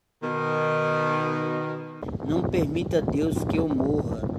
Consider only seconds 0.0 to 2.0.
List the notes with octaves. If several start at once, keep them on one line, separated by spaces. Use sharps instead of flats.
B2 D#3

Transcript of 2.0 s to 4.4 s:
Não permita Deus que eu morra